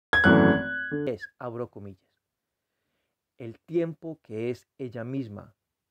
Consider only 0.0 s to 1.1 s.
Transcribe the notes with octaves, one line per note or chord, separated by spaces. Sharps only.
G#6
G#1 F#2 E3 A3 F#6
D3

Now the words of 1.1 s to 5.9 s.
es, abro comillas, el tiempo que es ella misma,